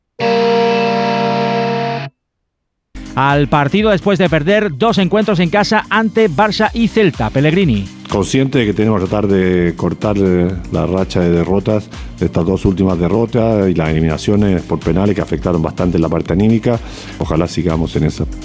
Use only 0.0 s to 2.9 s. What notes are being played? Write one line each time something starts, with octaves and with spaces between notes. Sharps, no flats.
C#3 G3 A#3 E4 A#4